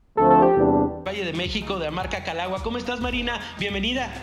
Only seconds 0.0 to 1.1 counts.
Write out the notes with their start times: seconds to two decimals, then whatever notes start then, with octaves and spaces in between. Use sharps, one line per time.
0.17 D2 D3 F3 A3 C4 A4
0.30 A4
0.42 G4
0.54 E2 C3 G3 D4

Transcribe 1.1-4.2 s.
Valle de México, de la marca Calagua. ¿Cómo estás, Marina? Bienvenida.